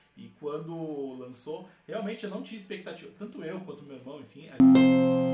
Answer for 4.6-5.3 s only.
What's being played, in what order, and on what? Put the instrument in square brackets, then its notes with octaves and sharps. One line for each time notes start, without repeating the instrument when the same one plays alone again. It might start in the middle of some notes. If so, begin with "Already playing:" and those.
Already playing: [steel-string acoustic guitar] C3 F3 C4
C5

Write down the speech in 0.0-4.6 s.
E quando lançou, realmente eu não tinha expectativa, tanto eu quanto meu irmão, enfim, a